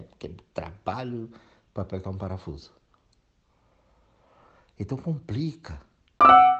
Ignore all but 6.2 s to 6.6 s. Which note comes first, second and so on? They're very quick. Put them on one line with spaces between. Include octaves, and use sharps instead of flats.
D6 E6 F#5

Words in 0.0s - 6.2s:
porque é trabalho para apertar um parafuso. Então complica.